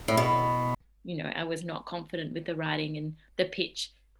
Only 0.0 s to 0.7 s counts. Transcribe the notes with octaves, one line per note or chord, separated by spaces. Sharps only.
A2
B2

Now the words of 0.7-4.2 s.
you know i was not confident with the writing and the pitch